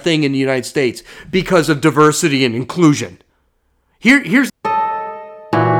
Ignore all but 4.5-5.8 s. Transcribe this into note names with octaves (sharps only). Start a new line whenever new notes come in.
A4 D#5
A#2 E3 F#4